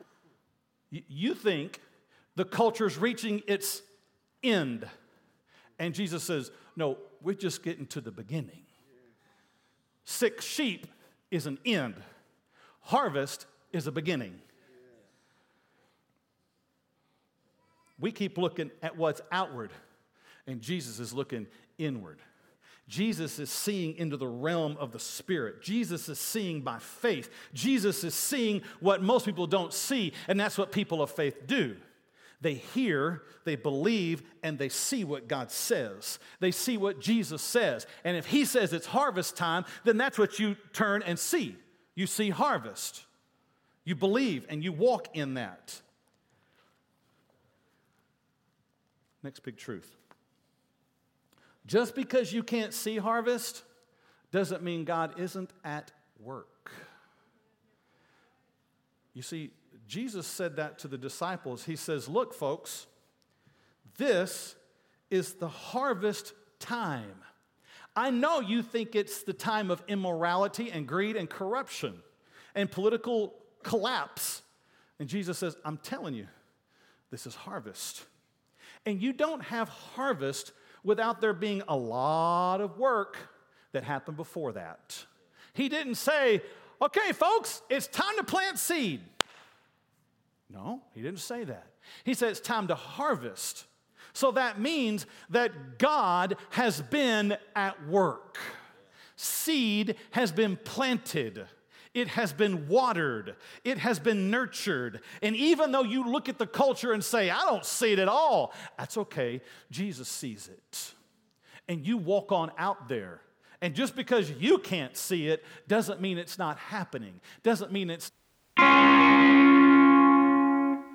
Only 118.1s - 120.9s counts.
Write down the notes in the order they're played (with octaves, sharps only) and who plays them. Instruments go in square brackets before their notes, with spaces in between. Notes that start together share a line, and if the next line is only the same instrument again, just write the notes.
[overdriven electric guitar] C#4 F4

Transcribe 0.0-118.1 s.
You think the culture's reaching its end. And Jesus says, No, we're just getting to the beginning. Six sheep is an end, harvest is a beginning. We keep looking at what's outward, and Jesus is looking inward. Jesus is seeing into the realm of the Spirit. Jesus is seeing by faith. Jesus is seeing what most people don't see, and that's what people of faith do. They hear, they believe, and they see what God says. They see what Jesus says. And if He says it's harvest time, then that's what you turn and see. You see harvest. You believe and you walk in that. Next big truth. Just because you can't see harvest doesn't mean God isn't at work. You see, Jesus said that to the disciples. He says, Look, folks, this is the harvest time. I know you think it's the time of immorality and greed and corruption and political collapse. And Jesus says, I'm telling you, this is harvest. And you don't have harvest without there being a lot of work that happened before that. He didn't say, okay, folks, it's time to plant seed. No, he didn't say that. He said it's time to harvest. So that means that God has been at work. Seed has been planted. It has been watered. It has been nurtured. And even though you look at the culture and say, I don't see it at all, that's okay. Jesus sees it. And you walk on out there. And just because you can't see it doesn't mean it's not happening, doesn't mean it's